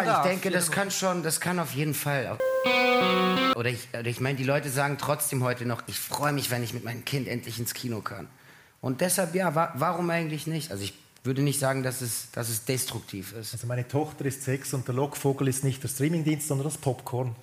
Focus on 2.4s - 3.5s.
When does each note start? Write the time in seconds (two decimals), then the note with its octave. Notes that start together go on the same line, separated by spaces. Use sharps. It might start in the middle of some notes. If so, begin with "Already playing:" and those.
Already playing: C5
2.66 B3
3.01 F#3
3.36 C4